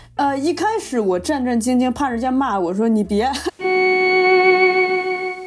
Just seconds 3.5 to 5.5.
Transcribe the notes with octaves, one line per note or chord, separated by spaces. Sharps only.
F#4 C#7